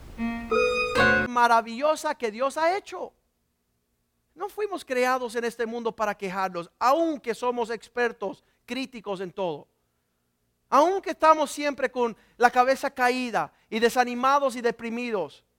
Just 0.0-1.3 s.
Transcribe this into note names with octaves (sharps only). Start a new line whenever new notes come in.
A#3
A4 B4 D#6
D2 B2 C5 C#5 F#5